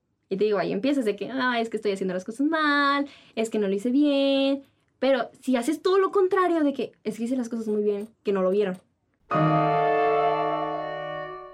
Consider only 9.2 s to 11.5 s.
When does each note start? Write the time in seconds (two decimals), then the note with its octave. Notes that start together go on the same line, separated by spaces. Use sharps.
9.31 D#3 F#4 A4 D5 F5 D#6